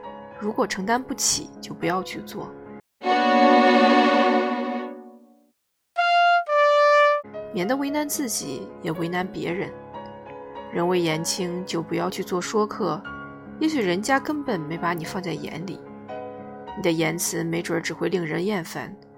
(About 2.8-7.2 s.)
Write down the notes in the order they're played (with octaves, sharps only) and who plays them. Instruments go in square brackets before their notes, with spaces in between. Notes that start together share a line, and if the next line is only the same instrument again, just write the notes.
[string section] A#3 B3 D4 F#4 C#5
[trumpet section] F5
D5